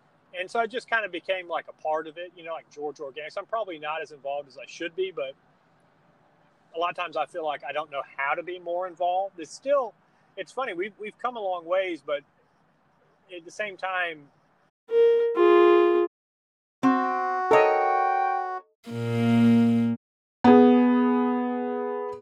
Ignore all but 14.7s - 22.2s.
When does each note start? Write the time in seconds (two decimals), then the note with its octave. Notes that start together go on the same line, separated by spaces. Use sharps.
14.90 A#4
15.36 F4 G#4
16.83 C4 F#4
17.51 A4 A#4 C#5 D#5 G5
18.89 A#2 A#3
20.44 B3 G#4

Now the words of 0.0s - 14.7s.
And so I just kind of became like a part of it, you know, like Georgia Organics. I'm probably not as involved as I should be, but a lot of times I feel like I don't know how to be more involved. It's still, it's funny. We've we've come a long ways, but at the same time,